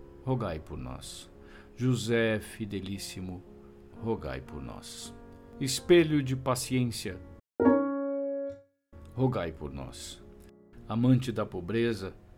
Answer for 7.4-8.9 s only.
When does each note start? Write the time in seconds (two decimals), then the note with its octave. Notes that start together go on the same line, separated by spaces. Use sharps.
7.60 A#4
7.65 C#4 C#5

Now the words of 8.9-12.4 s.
rogai por nós amante da pobreza,